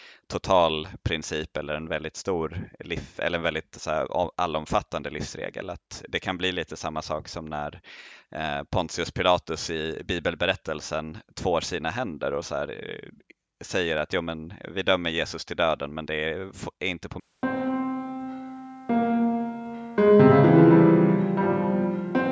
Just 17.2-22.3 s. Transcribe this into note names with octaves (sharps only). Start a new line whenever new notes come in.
C4
A#3
G#3
C3
C#3
E3
F3
G3
G3
F3
C4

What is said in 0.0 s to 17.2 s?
total princip eller en väldigt stor liv, eller en väldigt så här, allomfattande livsregel. Att det kan bli lite samma sak som när eh, Pontius Pilatus i bibelberättelsen tvår sina händer och så här, eh, säger att ja, men vi dömer Jesus till döden men det är, är inte på